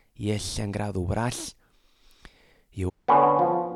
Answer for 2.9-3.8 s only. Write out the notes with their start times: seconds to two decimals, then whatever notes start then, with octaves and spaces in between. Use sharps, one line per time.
3.08 D3 B3 C#4
3.39 F3